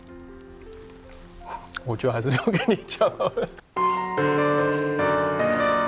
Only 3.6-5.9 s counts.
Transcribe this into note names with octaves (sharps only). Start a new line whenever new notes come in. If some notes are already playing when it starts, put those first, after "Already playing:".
F#3 C6
A#5
D3 C5
D5
D#3 C5
F#2 D5
A#1 D#5
D5